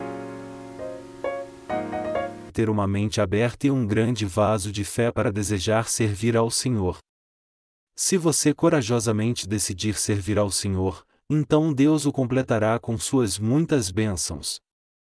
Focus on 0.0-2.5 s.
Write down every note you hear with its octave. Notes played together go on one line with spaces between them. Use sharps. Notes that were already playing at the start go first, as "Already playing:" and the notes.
Already playing: A#2 F#3 C#4 F4 G#4
C5 D#5
C#5 F5
G#2 F3 A#3 D#4 D#5 F#5
D#5 F#5
D#5
C#5 F5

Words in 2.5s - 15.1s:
ter uma mente aberta e um grande vaso de fé para desejar servir ao Senhor. Se você corajosamente decidir servir ao Senhor, então Deus o completará com suas muitas bênçãos.